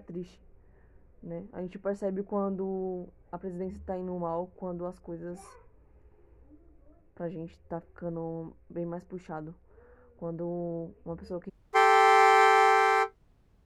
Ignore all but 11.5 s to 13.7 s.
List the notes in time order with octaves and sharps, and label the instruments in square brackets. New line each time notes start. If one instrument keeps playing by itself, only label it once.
[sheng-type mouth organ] G4 A4 G5 C6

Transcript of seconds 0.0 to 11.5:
é triste, né? A gente percebe quando a presidência tá indo mal, quando as coisas pra gente tá ficando bem mais puxado. Quando uma pessoa que